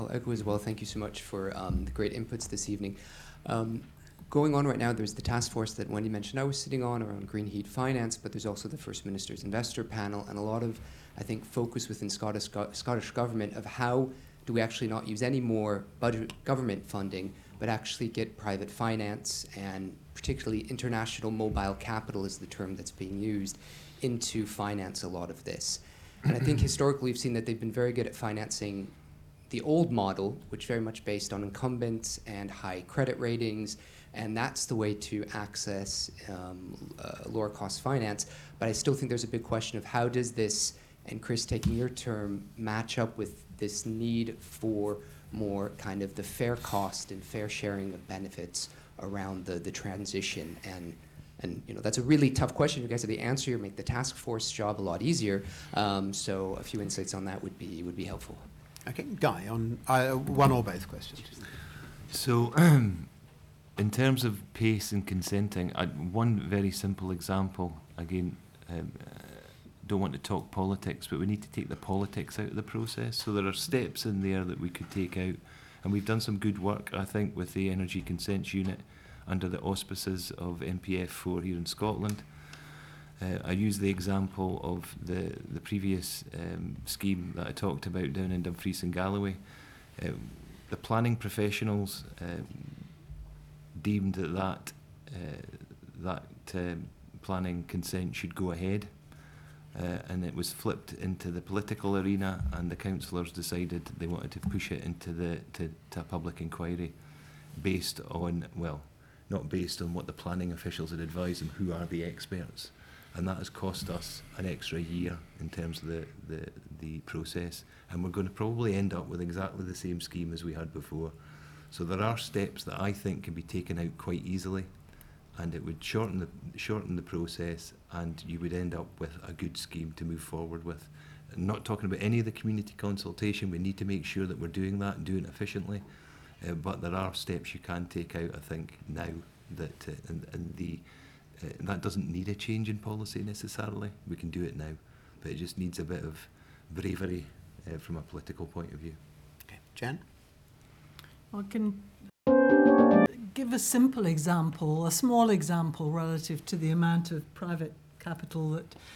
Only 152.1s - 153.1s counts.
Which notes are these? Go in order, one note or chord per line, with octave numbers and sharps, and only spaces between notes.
B3 C#4 B4 C5
D4 G4
A#3 G4 C#5
A#3 A#4 D5
F3 G#3 C#5 D5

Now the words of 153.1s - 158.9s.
give a simple example, a small example relative to the amount of private capital that